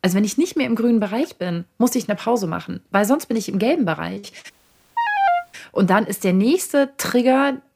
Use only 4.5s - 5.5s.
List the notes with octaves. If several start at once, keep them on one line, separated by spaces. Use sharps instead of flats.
A#5
G#5
G5
F5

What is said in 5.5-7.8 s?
Und dann ist der nächste Trigger